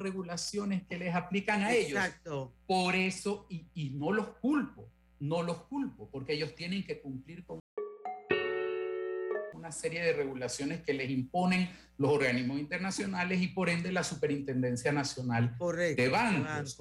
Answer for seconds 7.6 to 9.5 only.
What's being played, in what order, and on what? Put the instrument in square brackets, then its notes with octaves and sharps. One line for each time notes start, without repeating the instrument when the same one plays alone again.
[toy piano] G#4
F#5
[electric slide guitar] F#4 A4 C#5 [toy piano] G#4
[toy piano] G#4 D#5